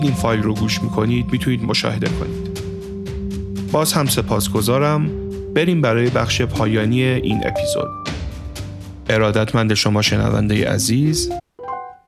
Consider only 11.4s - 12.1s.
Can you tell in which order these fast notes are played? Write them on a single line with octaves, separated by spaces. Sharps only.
B4 G5 C6 F#5